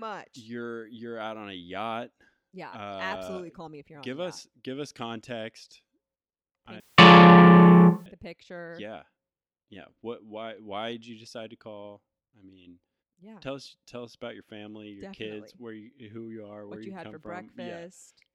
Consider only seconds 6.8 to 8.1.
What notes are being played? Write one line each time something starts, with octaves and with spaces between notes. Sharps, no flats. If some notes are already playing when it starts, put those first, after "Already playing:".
F3 G#3 A4 C#5 D5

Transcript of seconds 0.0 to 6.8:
much. You're you're out on a yacht. Yeah, uh, absolutely call me if you're on give the yacht. us give us context. paint